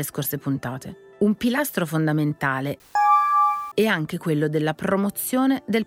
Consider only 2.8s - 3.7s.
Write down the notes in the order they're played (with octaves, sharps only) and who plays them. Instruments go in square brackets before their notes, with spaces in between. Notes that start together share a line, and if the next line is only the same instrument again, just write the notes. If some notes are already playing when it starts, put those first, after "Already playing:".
[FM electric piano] G#5 [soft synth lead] D6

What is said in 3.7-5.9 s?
è anche quello della promozione del